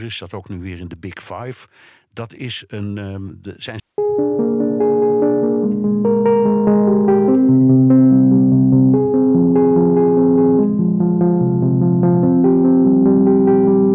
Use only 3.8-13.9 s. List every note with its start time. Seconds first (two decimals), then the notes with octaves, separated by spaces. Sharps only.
3.98 G#4
4.18 D4
4.39 A#3
4.60 D4
4.80 G#4
5.02 G#4
5.22 D4
5.43 A#3
5.63 G#3
5.84 G#3
6.05 A#4
6.25 A#4
6.45 G#3
6.67 G#3
6.87 G4
7.08 G4
7.28 C4
7.49 C3
7.69 C3
7.90 C4
8.11 G3
8.31 G3
8.52 C3
8.73 C3
8.94 G#4
9.14 C4
9.34 F3
9.55 G#4
9.76 F3
9.97 G#4
10.17 C4
10.38 G#4
10.59 G#3
10.79 F3
11.00 F3
11.21 F3
11.41 C3
11.62 C3
11.82 F3
12.03 F3
12.23 C4
12.44 G4
12.64 C4
12.85 G3
13.06 G3
13.27 G4
13.47 G4
13.67 G3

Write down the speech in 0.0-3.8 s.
is, dat ook nu weer in de Big Five. Dat is een, ehm, de, zijn